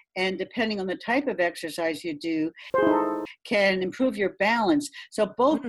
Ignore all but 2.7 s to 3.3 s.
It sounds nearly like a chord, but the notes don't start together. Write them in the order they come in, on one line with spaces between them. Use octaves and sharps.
C5 G#4 E4 D#4 A4